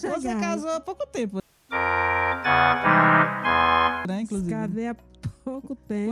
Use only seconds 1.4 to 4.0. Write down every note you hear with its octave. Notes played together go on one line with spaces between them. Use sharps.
F2 A#4 D6
E2 C#3 F#5 G#5 A6
C3 E3 G3 G#3 D#4
E2 G#5 C6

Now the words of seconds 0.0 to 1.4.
Você gás. casou há pouco tempo,